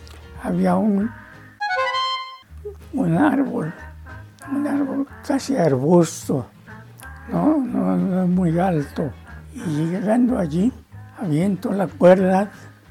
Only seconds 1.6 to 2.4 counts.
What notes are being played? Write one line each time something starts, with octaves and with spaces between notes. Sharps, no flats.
G#5
F#5
C5
B5
C6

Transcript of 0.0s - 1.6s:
había un,